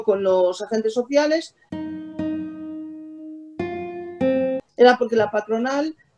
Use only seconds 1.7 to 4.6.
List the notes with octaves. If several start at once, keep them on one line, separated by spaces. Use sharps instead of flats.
D#4
D#4
F4
C4